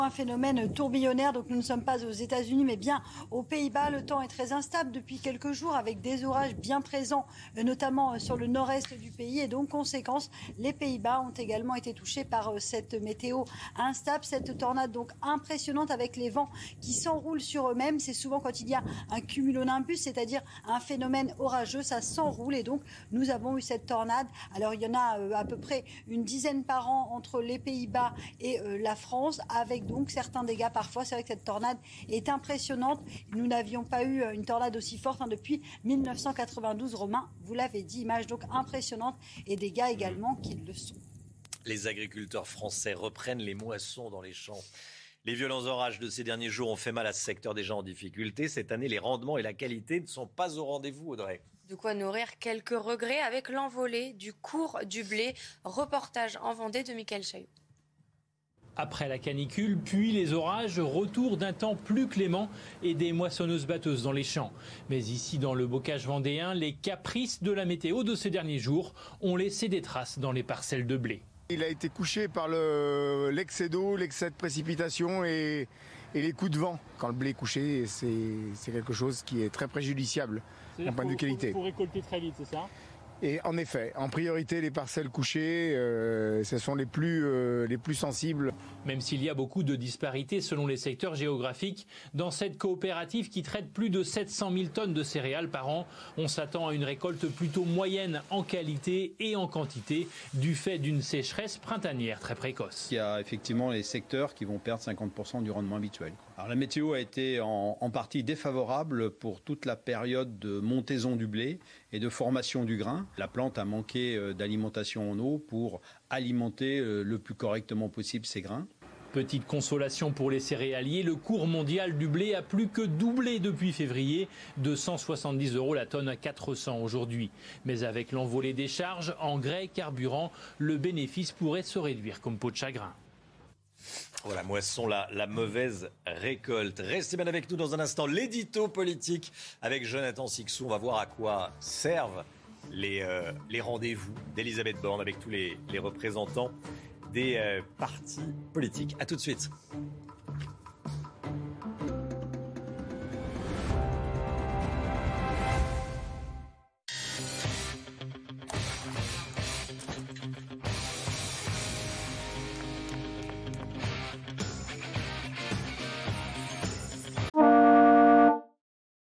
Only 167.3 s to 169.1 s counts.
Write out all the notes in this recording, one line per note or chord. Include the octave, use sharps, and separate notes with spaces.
D#4
A#3 D4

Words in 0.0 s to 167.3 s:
un phénomène tourbillonnaire. Donc, nous ne sommes pas aux États-Unis, mais bien aux Pays-Bas. Le temps est très instable depuis quelques jours, avec des orages bien présents, euh, notamment euh, sur le nord-est du pays. Et donc, conséquence, les Pays-Bas ont également été touchés par cette météo instable, cette tornade donc impressionnante avec les vents qui s'enroulent sur eux-mêmes. C'est souvent quand il y a un cumulonimbus, c'est-à-dire un phénomène orageux, ça s'enroule et donc nous avons eu cette tornade. Alors il y en a euh, à peu près une dizaine par an entre les Pays-Bas et euh, la France, avec donc certains dégâts parfois. C'est vrai que cette tornade est impressionnante. Nous n'avions pas eu euh, une tornade aussi forte hein, depuis 1992. Romain, vous l'avez dit, image donc impressionnante et dégâts également qui le sont. Les agriculteurs français reprennent les moissons dans les champs. Les violents orages de ces derniers jours ont fait mal à ce secteur déjà en difficulté. Cette année, les rendements et la qualité ne sont pas au rendez-vous, Audrey. De quoi nourrir quelques regrets avec l'envolée du cours du blé. Reportage en Vendée de Michael Chaillot. Après la canicule, puis les orages, retour d'un temps plus clément et des moissonneuses batteuses dans les champs. Mais ici, dans le bocage vendéen, les caprices de la météo de ces derniers jours ont laissé des traces dans les parcelles de blé. Il a été couché par l'excès d'eau, l'excès de précipitation et, les coups de vent. Quand le blé est couché, c'est quelque chose qui est très préjudiciable en point de qualité. Il faut récolter très vite, c'est ça? Et en effet, en priorité, les parcelles couchées, euh, ce sont les plus, euh, les plus sensibles. Même s'il y a beaucoup de disparités selon les secteurs géographiques, dans cette coopérative qui traite plus de 700 000 tonnes de céréales par an, on s'attend à une récolte plutôt moyenne en qualité et en quantité du fait d'une sécheresse printanière très précoce. Il y a effectivement les secteurs qui vont perdre 50% du rendement habituel. La météo a été en, en partie défavorable pour toute la période de montaison du blé et de formation du grain. La plante a manqué euh, d'alimentation en eau pour alimenter euh, le plus correctement possible ses grains. Petite consolation pour les céréaliers, le cours mondial du blé a plus que doublé depuis février, de 170 euros la tonne à 400 aujourd'hui. Mais avec l'envolée des charges, engrais, carburant, le bénéfice pourrait se réduire comme peau de chagrin. Voilà, moisson, la, la mauvaise récolte. Restez bien avec nous dans un instant. L'édito politique avec Jonathan Sixou. On va voir à quoi servent les, euh, les rendez-vous d'Elisabeth Borne avec tous les, les représentants des euh, partis politiques. A tout de suite.